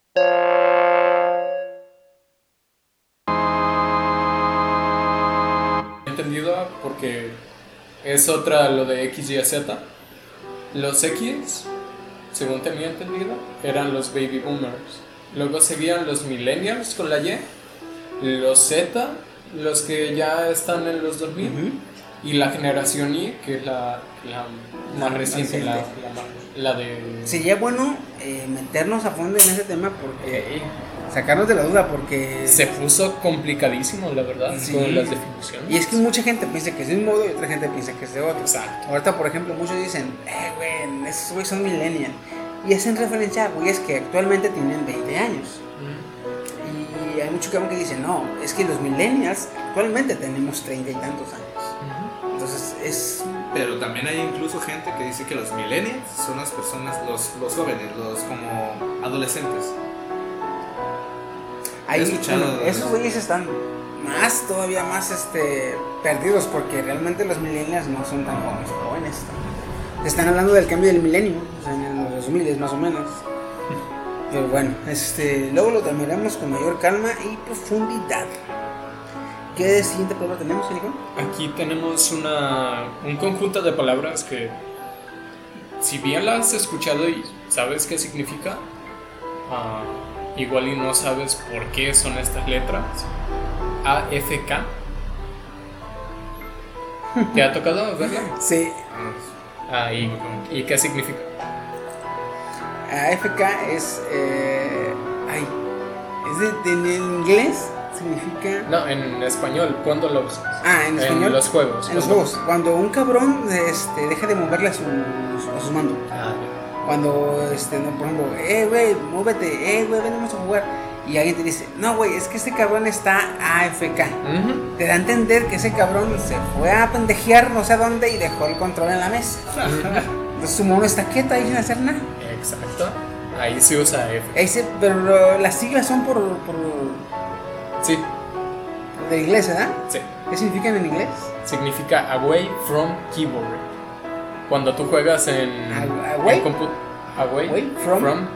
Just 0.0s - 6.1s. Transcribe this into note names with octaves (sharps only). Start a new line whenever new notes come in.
F3 C#5
E2 G#3 D#4 C5 C6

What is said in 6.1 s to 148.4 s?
entendido, porque es otra lo de X, Y, Z. Los X, según tenía entendido, eran los baby boomers. Luego seguían los millennials con la Y. Los Z, los que ya están en los 2000. Ujú. Y la generación Y, que es la, la más La reciente, la, la, de... Sería bueno eh, meternos a fondo en ese tema porque sacarnos de la duda porque Se puso complicadísimo, la verdad, Sí. con las definiciones. y es que mucha gente piensa que es de un modo y otra gente piensa que es de otro. Exacto. Ahorita, por ejemplo, muchos dicen, eh, güey, esos güeyes son millennial. Y hacen referencia a güeyes que actualmente tienen 20 años. Y hay mucho cabrón que dicen, no, es que los millennials actualmente tenemos 30 y tantos años. Entonces es... Pero también hay incluso gente que dice que los millennials son las personas, los, los jóvenes, los como adolescentes. Ahí, bueno, esos eso. güeyes están más, todavía más este, perdidos porque realmente los millennials no son tan jóvenes. jóvenes. Están hablando del cambio del milenio, o sea, en los 2000 más o menos. Pero bueno, este, luego lo tomaremos con mayor calma y profundidad. ¿Qué siguiente palabra tenemos, Nico? Aquí tenemos una, un conjunto de palabras que, si bien las has escuchado y sabes qué significa, ah, igual y no sabes por qué son estas letras. AFK. ¿Te ha tocado verla? Sí, Ah, ¿y, ¿y qué significa? AFK es. Eh, ay, es de, de- en inglés, significa. No, en español, ¿cuándo lo usas? Ah, en español. los juegos. En los juegos. Cuando un cabrón este, deja de moverle a sus, a sus mandos. Ah, Cuando, este, no, por ejemplo, eh, güey, muévete, eh, güey, venimos a jugar. Y alguien te dice, no, güey, es que este cabrón está AFK. Ujú. Te da a entender que ese cabrón se fue a pendejear no sé a dónde y dejó el control en la mesa. Entonces su mono está quieto ahí sin hacer nada. Exacto. Ahí se usa F. Ahí se- pero las siglas son por, por Sí, de inglés, ¿verdad? sí. ¿Qué significan en inglés? Significa away from keyboard. Cuando tú juegas en. Away? en away, Away from- from